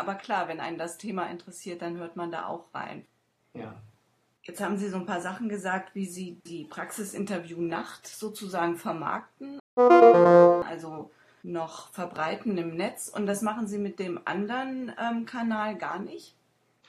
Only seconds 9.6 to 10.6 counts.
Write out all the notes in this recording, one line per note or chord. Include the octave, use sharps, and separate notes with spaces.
B3
F4
A#3
F3
F3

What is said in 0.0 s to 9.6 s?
Aber klar, wenn einen das Thema interessiert, dann hört man da auch rein. Ja. Jetzt haben Sie so ein paar Sachen gesagt, wie Sie die Praxisinterview Nacht sozusagen vermarkten,